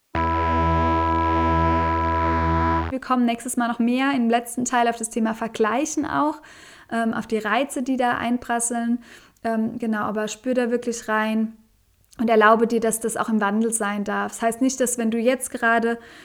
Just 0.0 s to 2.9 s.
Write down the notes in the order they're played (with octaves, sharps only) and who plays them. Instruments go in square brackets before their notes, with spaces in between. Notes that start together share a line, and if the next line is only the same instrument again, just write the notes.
[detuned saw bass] E2 [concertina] E4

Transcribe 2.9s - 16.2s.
Wir kommen nächstes Mal noch mehr im letzten Teil auf das Thema Vergleichen auch, ähm, auf die Reize, die da einprasseln. Ähm, genau, aber spür da wirklich rein und erlaube dir, dass das auch im Wandel sein darf. Das heißt nicht, dass wenn du jetzt gerade